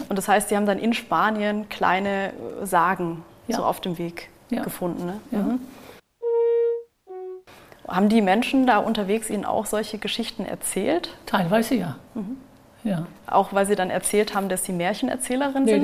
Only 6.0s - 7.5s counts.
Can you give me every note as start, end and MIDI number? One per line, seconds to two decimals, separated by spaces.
6.23 6.77 70
7.08 7.35 66